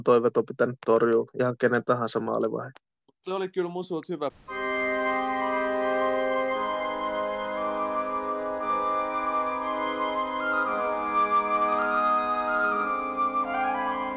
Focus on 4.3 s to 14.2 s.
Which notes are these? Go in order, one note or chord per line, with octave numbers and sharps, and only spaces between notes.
G#3 C4 G4 C5 D#5 C6
B5
C6
G#3 C4 D#4 G#4 B4
D6
C4 D#4 G#4 B4 D6
C6
F6
D#6
G#3 B3 D#4 G#4 D6
D#6
F6
D#6
F6
D#6
D3 G#3 C4 D6
F5
G5
G#5
B5
D6
C6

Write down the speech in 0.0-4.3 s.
toiveto pitänyt torjua ihan kenen tahansa maalivahti. Se oli kyllä musuut hyvä